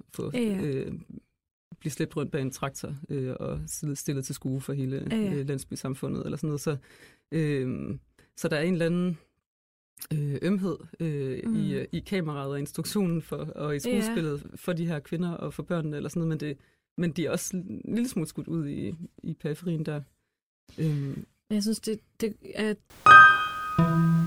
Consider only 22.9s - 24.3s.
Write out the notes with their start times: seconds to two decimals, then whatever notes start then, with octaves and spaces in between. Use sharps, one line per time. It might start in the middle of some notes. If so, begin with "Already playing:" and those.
23.06 D#6 F#6 G6
23.79 E3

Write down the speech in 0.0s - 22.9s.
For, Ja, ja. øh, blive slæbt rundt bag en traktor øh, og stillet- stillet til skue for hele Ja, ja. øh, landsbysamfundet, eller sådan noget. Så, øh, så der er en eller anden øh, ømhed øh, Mm. mm. i, øh, i kameraet og instruktionen for, og i skuespillet ja. for de her kvinder og for børnene, eller sådan noget, men, det, men de er også en lille smule skudt ud i, i periferien der. Øhm, Jeg synes, det, det er